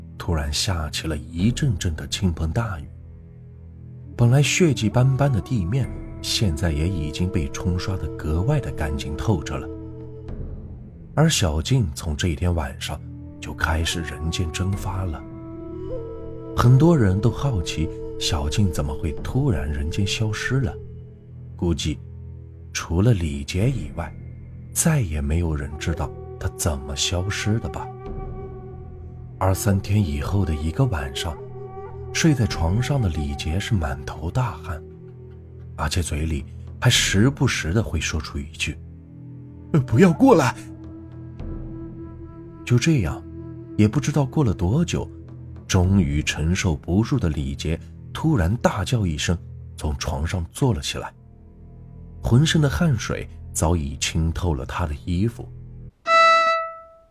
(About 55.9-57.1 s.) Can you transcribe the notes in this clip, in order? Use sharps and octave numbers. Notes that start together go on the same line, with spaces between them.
E5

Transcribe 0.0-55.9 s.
突然下起了一阵阵的倾盆大雨。本来血迹斑斑的地面，现在也已经被冲刷得格外的干净透彻了。而小静从这一天晚上就开始人间蒸发了。很多人都好奇小静怎么会突然人间消失了，估计除了李杰以外，再也没有人知道她怎么消失的吧。而三天以后的一个晚上，睡在床上的李杰是满头大汗，而且嘴里还时不时的会说出一句：“不要过来。”就这样，也不知道过了多久，终于承受不住的李杰突然大叫一声，从床上坐了起来，浑身的汗水早已浸透了他的衣服，